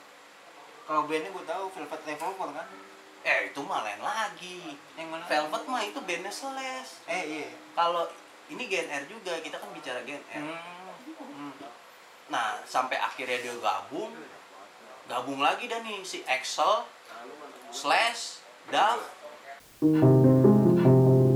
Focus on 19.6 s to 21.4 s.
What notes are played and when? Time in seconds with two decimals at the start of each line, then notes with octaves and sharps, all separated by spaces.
19.82 D#3
20.02 C3
20.24 C4
20.44 G#3
20.65 F3
20.85 C3
21.06 C3